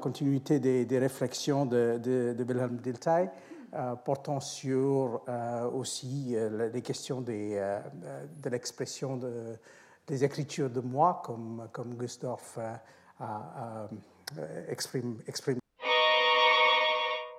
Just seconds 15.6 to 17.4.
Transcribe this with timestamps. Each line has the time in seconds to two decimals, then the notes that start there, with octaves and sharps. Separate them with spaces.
15.82 B4 C5 D#5 A#5 C#6 D6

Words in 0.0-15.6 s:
continuité des, réflexions de, Wilhelm Dilthey, portant sur aussi les questions de l'expression de, des écritures de moi, comme, comme exprime,